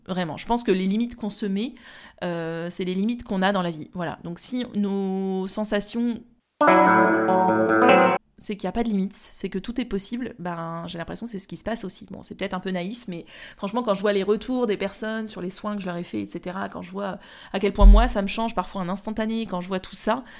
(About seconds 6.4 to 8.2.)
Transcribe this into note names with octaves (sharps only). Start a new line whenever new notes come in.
D4
F#3 E4
A2
A2
F#3
A2
A2
B3
F#3 C4